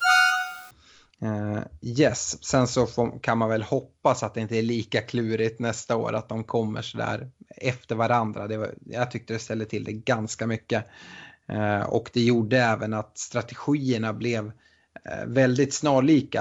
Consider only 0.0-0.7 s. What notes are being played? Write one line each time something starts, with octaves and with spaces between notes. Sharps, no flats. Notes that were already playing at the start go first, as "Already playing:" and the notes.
F#5 D#6 F6